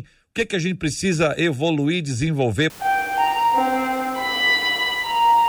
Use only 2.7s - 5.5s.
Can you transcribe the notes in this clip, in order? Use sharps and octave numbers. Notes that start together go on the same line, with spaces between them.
G5
A#5
C4
B5
A#5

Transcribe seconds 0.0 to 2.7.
O que, que a gente precisa evoluir, desenvolver